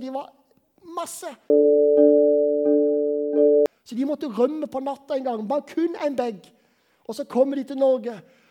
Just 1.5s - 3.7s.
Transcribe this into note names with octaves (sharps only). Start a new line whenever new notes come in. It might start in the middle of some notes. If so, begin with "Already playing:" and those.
Already playing: D4 A4 D5
D4 A4 D5
D4 A4 D5
D4 A4 D5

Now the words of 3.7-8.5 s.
Så de måtte rømme på natta en gang. Bare kun en bag. Og så kommer de til Norge.